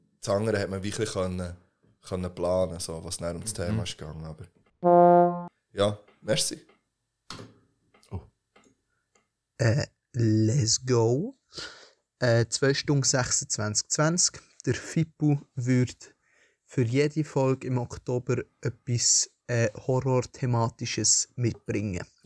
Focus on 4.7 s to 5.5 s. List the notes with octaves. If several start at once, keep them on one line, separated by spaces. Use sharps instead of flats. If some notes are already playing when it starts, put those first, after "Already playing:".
F3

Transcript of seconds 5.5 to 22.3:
ja, merci. Äh, let's go. Äh, 2 Stunden 26, 20. Der Fippo wird für jede Folge im Oktober etwas äh, Horror-thematisches mitbringen.